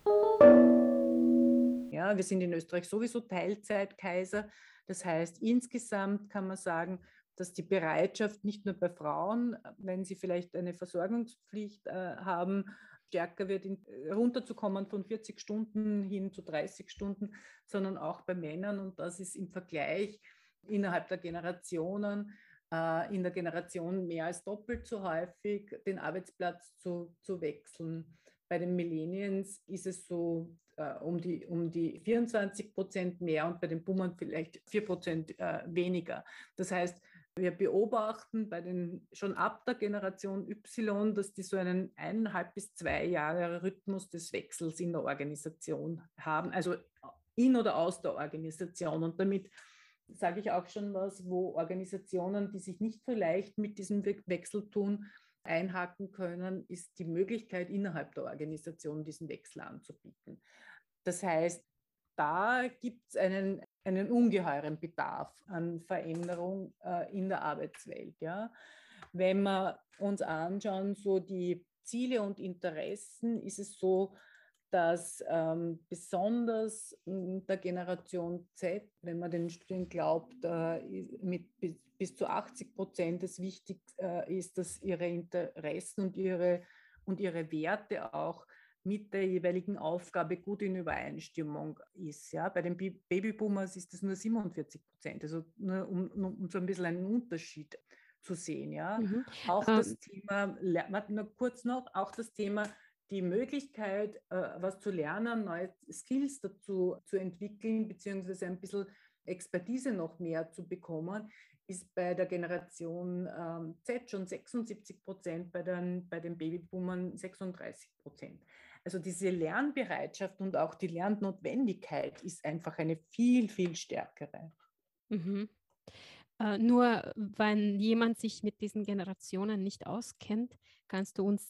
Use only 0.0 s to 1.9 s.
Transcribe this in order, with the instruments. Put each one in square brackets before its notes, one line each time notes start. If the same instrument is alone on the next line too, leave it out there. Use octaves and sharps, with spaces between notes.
[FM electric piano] G#4 D#5
A4
[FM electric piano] B3 E4 C#5 [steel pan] D5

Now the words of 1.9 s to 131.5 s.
Ja. Wir sind in Österreich sowieso Teilzeitkaiser. Das heißt, insgesamt kann man sagen, dass die Bereitschaft nicht nur bei Frauen, wenn sie vielleicht eine Versorgungspflicht äh, haben, stärker wird, in, runterzukommen von 40 Stunden hin zu 30 Stunden, sondern auch bei Männern. Und das ist im Vergleich innerhalb der Generationen äh, in der Generation mehr als doppelt so häufig, den Arbeitsplatz zu, zu wechseln. Bei den Millennials ist es so äh, um, die, um die 24 Prozent mehr und bei den Boomern vielleicht 4 Prozent äh, weniger. Das heißt, wir beobachten bei den schon ab der Generation Y, dass die so einen eineinhalb bis zwei Jahre Rhythmus des Wechsels in der Organisation haben, also in oder aus der Organisation. Und damit sage ich auch schon was, wo Organisationen, die sich nicht so leicht mit diesem Wechsel tun, einhaken können, ist die Möglichkeit innerhalb der Organisation diesen Wechsel anzubieten. Das heißt, da gibt es einen, einen ungeheuren Bedarf an Veränderung äh, in der Arbeitswelt. Ja? Wenn wir uns anschauen, so die Ziele und Interessen, ist es so, dass ähm, besonders der Generation Z, wenn man den Studien glaubt, äh, mit bis, bis, zu 80 Prozent es wichtig äh, ist, dass ihre Interessen und ihre, und ihre Werte auch mit der jeweiligen Aufgabe gut in Übereinstimmung ist. Ja? Bei den Babyboomers ist es nur 47 Prozent, also nur um, um, so ein bisschen einen Unterschied zu sehen. Ja? Mhm. Auch um. das ähm. Thema, nur kurz noch, auch das Thema die Möglichkeit, äh, was zu lernen, neue Skills dazu zu entwickeln, beziehungsweise ein bisschen Expertise noch mehr zu bekommen, ist bei der Generation ähm, Z schon 76 Prozent, bei den, bei den Babyboomern 36 Prozent. Also diese Lernbereitschaft und auch die Lernnotwendigkeit ist einfach eine viel, viel stärkere. Mhm. Äh, nur wenn jemand sich mit diesen Generationen nicht auskennt, kannst du uns